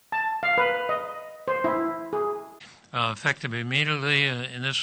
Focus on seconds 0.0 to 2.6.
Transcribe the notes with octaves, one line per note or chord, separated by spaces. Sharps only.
A5
F5
B4
D#5
C5
E4
G#4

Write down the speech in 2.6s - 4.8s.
uh, effective immediately, uh, and this